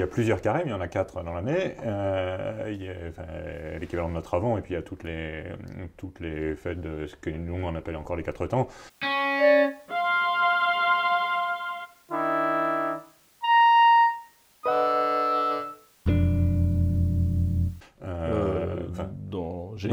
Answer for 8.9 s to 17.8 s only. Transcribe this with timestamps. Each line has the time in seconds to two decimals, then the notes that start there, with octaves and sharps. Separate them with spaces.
9.03 C#4
9.39 D5
9.91 F5 C6
12.11 D#3 D4 E4
13.44 A#5
14.66 D3 B4 D#5 F#5 E6
16.06 E1 F2 G#3 D4